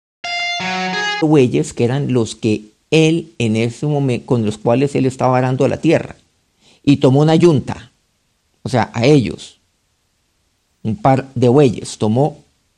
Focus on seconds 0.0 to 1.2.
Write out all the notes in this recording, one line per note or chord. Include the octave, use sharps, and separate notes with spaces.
F5
F5
F#3
G#4